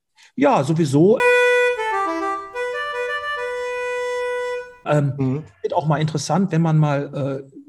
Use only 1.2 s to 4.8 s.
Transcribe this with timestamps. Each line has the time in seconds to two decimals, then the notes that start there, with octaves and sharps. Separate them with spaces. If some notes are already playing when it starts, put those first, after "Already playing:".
Already playing: B4
1.77 A4
1.92 G4
2.06 E4
2.20 G4
2.55 B4
2.74 D5
2.93 B4
3.08 D5
3.22 D5
3.37 B4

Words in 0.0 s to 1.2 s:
Ja, sowieso.